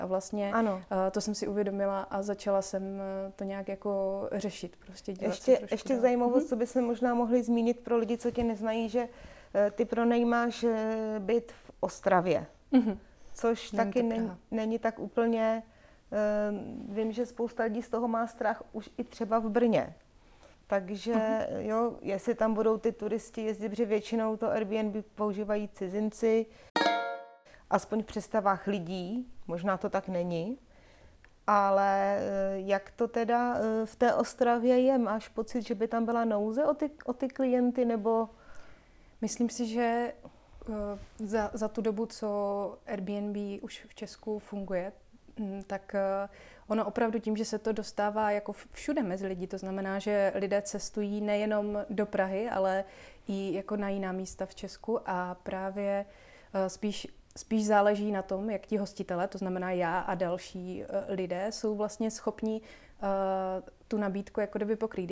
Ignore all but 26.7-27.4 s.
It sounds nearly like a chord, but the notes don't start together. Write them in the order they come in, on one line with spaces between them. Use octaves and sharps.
A#4 C#5 F5